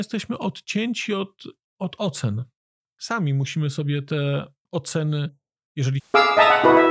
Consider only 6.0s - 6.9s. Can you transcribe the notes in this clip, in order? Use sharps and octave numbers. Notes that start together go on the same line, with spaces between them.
G#4 F5 D6 E6
D#5 E5 A5 A#5 D#6
F#5
E4 F#4 B4
E5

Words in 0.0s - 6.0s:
jesteśmy odcięci od, od ocen. Sami musimy sobie te oceny, jeżeli